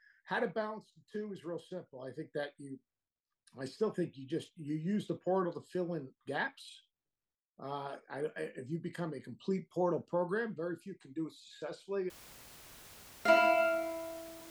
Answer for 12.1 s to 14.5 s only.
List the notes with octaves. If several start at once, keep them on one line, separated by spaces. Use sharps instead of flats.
E4 F5